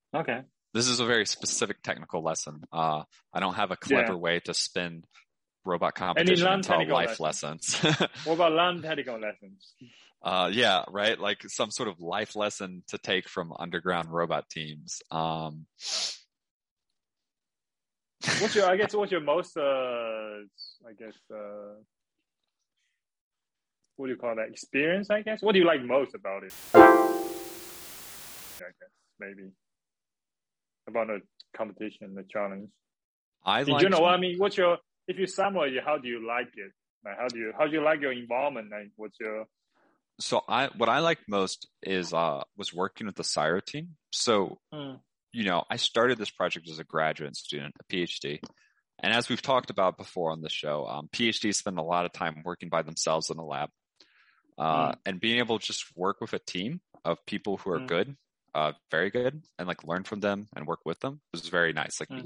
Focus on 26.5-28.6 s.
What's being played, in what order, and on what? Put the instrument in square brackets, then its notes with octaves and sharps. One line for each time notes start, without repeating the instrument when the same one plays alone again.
[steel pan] E4 F4 G4 A4 C5 F5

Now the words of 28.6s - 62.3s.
I guess maybe about the competition, the challenge. I like general, I mean, what's your? If you summarize it, how do you like it? Like, how do you? How do you like your involvement? Like, what's your? so I what I like most is uh was working with the CSIRO team. So Hmm. you know, I started this project as a graduate student, a PhD. And as we've talked about before on the show, um, PhDs spend a lot of time working by themselves in a lab. Uh, and being able to just work with a team of people who are Mm. good, uh, very good, and like learn from them and work with them was very nice. Like you Mm.